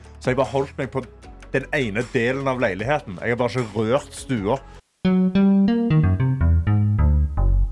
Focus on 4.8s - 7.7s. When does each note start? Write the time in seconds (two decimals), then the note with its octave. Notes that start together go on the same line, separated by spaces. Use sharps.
5.05 F#3
5.35 G3
5.68 A#3
5.90 D#3
6.03 F#2
6.20 C3
6.41 E2
6.67 G#2
6.99 D2
7.37 F#1